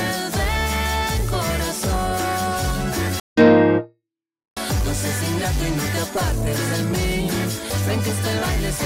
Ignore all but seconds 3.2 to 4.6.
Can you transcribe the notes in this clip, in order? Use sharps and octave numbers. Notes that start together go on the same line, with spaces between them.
G#2 F3 A#3 D#4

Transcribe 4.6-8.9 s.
no seas ingrato y no te apartes de mí. Ven que este baile se